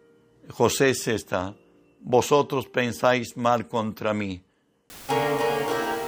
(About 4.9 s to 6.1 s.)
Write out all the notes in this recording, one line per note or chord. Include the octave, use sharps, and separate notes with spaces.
D3 A#3 C#4
D3 A#3 C#4
A#3 E4 G4 A#4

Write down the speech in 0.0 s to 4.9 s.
José es esta, vosotros pensáis mal contra mí,